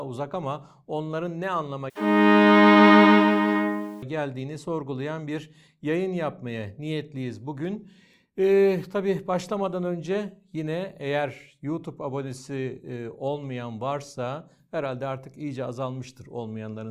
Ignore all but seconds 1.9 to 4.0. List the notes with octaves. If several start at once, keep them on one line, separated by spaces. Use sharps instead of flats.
G#3 D#4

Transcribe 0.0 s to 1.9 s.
uzak ama onların ne anlama